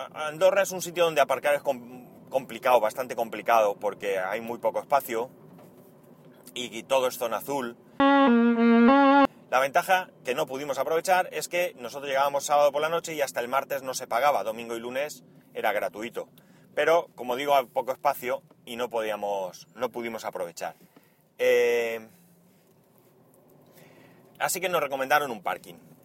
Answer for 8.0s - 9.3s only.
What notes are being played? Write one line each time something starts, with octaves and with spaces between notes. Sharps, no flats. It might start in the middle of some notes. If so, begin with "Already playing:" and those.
Already playing: C#4
A#3
A#3
C#4